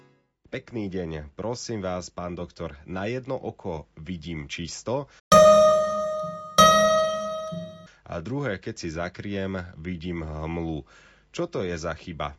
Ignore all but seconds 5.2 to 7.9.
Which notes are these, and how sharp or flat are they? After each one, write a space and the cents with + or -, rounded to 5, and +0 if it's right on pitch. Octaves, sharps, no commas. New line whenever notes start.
D#5 -5
D#5 +30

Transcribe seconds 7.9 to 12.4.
a druhé, keď si zakriem, vidím hmlu. Čo to je za chyba?